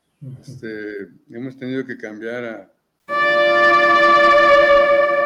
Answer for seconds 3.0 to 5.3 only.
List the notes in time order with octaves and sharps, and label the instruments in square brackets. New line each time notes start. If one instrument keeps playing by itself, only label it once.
[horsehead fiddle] F4 D5